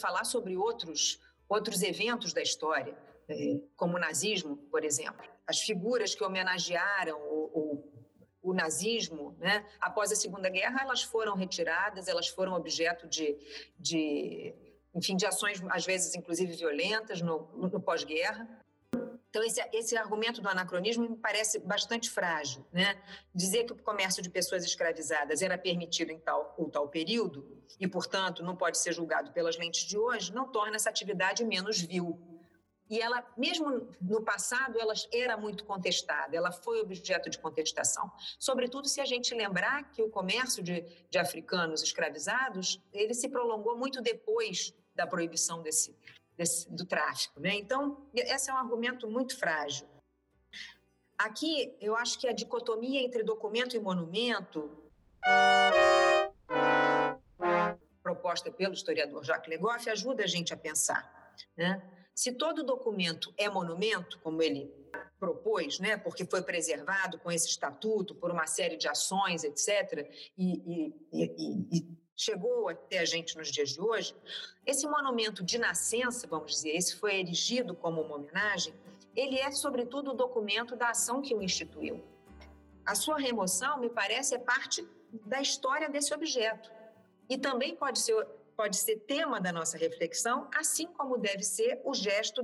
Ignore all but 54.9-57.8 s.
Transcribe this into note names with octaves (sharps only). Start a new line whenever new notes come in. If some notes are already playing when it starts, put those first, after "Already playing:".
G3 A#4 D5 F#5
F4 G4 C#5 D#5
D3 C4 D#4 A4 B4
F3 G#3